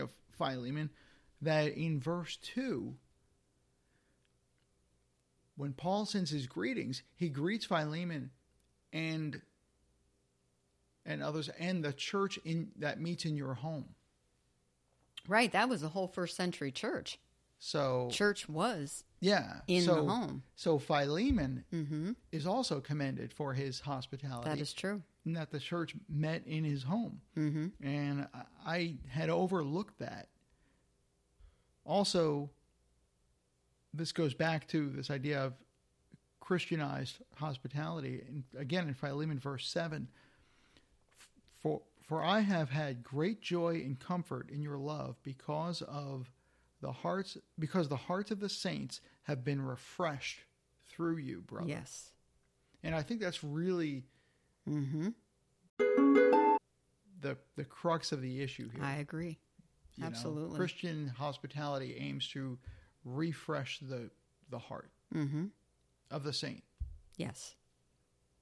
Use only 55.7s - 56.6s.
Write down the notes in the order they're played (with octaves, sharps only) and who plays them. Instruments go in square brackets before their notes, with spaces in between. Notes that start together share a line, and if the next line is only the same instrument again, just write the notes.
[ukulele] G#4 B4
C#4
G#4 B4
D#4 A5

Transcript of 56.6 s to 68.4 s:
the the crux of the issue here. I agree. you know. Absolutely. Christian hospitality aims to refresh the the heart Mm-hmm. of the saint, Yes.